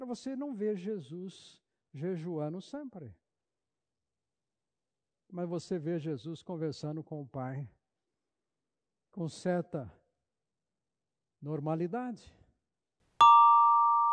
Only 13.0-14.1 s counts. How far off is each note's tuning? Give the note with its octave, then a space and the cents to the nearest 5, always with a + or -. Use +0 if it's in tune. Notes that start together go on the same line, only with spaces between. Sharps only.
A#5 +0 D6 +0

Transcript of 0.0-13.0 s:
você não vê Jesus jejuando sempre. Mas você vê Jesus conversando com o Pai com certa normalidade.